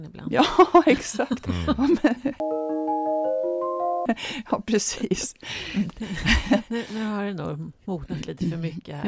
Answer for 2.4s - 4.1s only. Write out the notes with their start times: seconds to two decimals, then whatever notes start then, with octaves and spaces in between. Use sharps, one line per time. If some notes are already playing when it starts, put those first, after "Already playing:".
Already playing: D#4 A#4 D#5 G#5
2.51 A#4
2.69 D#4
2.87 G#5
3.06 D#5
3.24 C5
3.43 F4
3.61 C6
3.80 F5